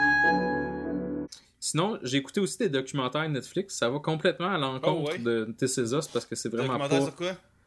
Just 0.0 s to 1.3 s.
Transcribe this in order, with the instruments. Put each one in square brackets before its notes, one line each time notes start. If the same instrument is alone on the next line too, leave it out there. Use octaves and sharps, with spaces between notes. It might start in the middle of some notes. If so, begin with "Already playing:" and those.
Already playing: [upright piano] D2 [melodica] G#5
[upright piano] D3 F#3 B3 E4
D2
D3 F#3 B3 E4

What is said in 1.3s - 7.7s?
Sinon, j'ai écouté aussi des documentaires Netflix. Ça va complètement à l'encontre Oh, ouais. de This Is Us parce que c'est vraiment Documentaire pas sur quoi?